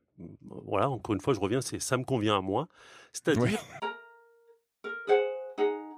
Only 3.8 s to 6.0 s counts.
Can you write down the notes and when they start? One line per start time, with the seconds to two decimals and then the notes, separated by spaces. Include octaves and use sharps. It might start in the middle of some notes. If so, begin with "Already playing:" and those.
3.82 A#4 A#5
4.84 A#4
5.07 G#4 B4 C5 F#5
5.58 D#4 G#4 F#5 A#5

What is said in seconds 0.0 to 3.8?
voilà, encore une fois, je reviens, c'est ça me convient à moi. C'est-à-dire,